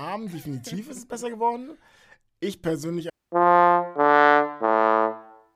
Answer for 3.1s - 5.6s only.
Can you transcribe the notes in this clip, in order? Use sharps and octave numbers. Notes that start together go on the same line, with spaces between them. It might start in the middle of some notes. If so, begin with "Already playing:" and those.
F3
D3
A2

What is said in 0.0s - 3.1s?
haben, definitiv ist es besser geworden. Ich persönlich